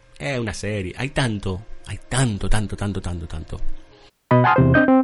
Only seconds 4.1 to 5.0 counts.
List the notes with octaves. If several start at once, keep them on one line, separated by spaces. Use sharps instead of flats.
B2 D#5 B5
F#5 G#5 A5 C6 D#6 F6
E2 C3 C5
C4 D4 D#5 G6
C4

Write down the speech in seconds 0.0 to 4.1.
Es una serie. Hay tanto, hay tanto, tanto, tanto, tanto, tanto.